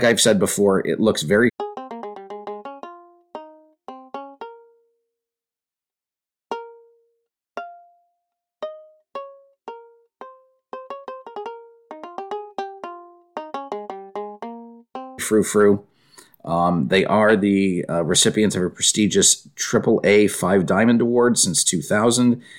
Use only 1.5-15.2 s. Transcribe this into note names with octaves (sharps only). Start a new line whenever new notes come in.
G#4
C4
A#3
G#3
G3
G#3
G#3
C#4
F4
D#4
C4
C#4
A#4
A#4
F5
D#5
C#5
A#4
C5
C5
C#5
C5
A#4
G#4
A#4
D#4
F4
G4
G#4
G4
F4
D#4
C#4
G#3
G3
G#3
A#3
C4